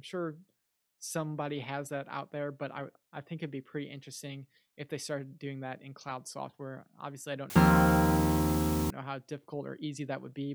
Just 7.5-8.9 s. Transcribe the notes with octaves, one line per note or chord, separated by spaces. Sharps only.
D#2 F3 C4 F6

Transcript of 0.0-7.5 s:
sure somebody has that out there, but I I think it'd be pretty interesting if they started doing that in cloud software. Obviously, I don't